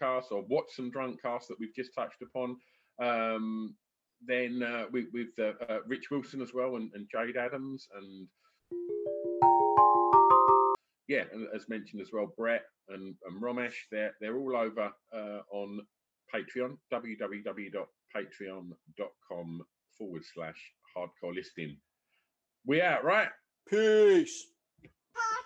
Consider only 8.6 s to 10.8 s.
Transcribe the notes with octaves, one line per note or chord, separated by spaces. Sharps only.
F4
G#4
D5
F4
F4 G5 A#5
G#4
D5 G#5 C6
F4
G4 A#5 D6
C5 C6 D#6
G4 A#5 D6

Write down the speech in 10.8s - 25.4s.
yeah, and as mentioned as well, Brett and, and Romesh, they're they're all over on Patreon, www.patreon.com forward slash hardcore listening. We out, right? Peace.